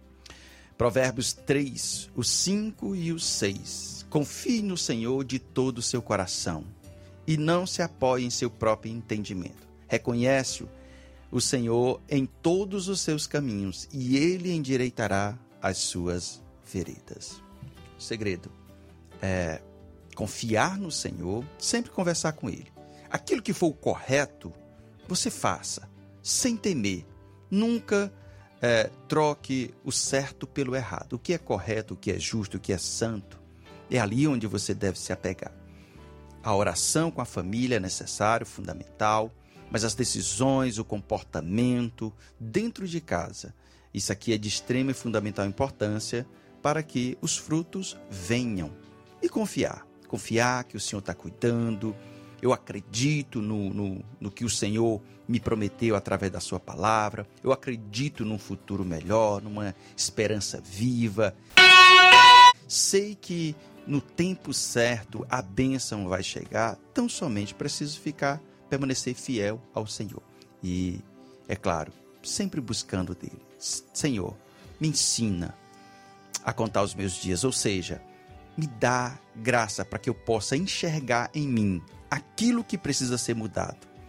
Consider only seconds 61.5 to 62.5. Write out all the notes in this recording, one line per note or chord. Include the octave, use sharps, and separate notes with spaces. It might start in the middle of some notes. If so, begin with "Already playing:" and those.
F#4
B4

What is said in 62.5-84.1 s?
Sei que no tempo certo a bênção vai chegar, tão somente preciso ficar, permanecer fiel ao Senhor. E, é claro, sempre buscando dele. Senhor, me ensina a contar os meus dias, ou seja, me dá graça para que eu possa enxergar em mim aquilo que precisa ser mudado.